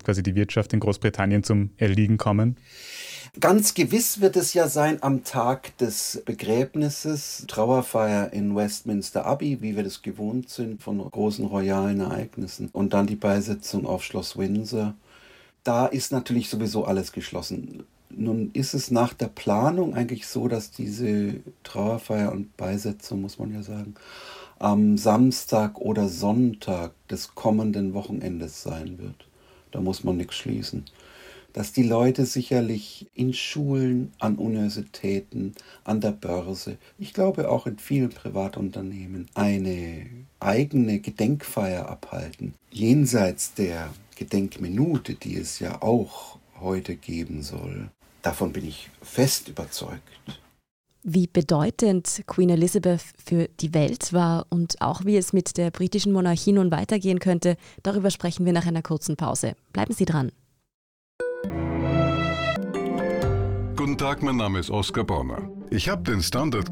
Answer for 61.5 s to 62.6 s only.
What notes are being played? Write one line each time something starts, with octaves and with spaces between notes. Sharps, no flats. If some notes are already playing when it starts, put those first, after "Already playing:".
Already playing: E2 C#3 E3
E5